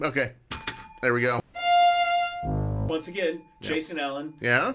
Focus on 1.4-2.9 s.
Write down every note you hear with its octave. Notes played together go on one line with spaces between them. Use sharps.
F5
G#1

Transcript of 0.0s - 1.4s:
Okay. There we go.